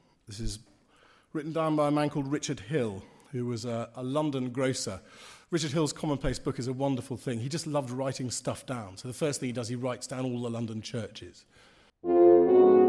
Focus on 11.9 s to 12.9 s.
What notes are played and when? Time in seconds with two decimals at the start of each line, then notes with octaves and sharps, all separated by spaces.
12.05 F2 F4
12.46 G#2 B3 C#4 D#4 F#4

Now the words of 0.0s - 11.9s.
This is written down by a man called Richard Hill, who was a, a London grocer. Richard Hill's commonplace book is a wonderful thing. He just loved writing stuff down. So the first thing he does, he writes down all the London churches.